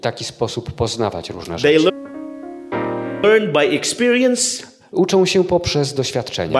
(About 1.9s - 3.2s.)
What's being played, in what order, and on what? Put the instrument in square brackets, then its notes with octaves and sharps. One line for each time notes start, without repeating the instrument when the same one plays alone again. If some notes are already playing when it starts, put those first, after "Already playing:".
Already playing: [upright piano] C#4 D#4
C#4
D#4
F4
[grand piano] A#2 G3 C4 D#4 A#4 [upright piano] F4
[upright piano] C#4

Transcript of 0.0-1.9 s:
taki sposób poznawać różne They rzeczy.